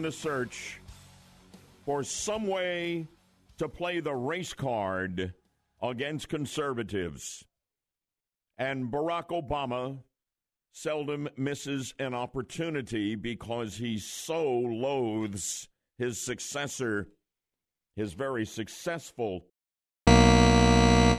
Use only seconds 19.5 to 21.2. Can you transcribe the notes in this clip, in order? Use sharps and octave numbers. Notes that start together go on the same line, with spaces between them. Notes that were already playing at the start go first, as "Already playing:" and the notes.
B1 A#3 B6